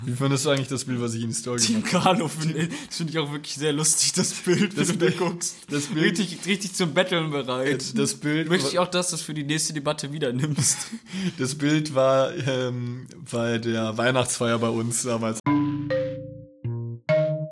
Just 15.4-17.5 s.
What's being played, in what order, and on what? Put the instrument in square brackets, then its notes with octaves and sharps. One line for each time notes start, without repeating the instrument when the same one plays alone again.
[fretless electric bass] A1 C#3 [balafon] D4
[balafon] C5
[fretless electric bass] A#2
[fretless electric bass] D3 D#3 [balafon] D#5